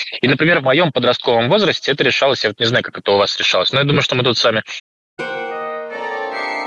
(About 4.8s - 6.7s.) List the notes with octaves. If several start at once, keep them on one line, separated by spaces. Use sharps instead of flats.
A#3 C5 F#5 G5
D#5
A#2 D3 C4 A4 C#5 D5 A#5
D4 D#4 G4 E5 A#5 C7 C#7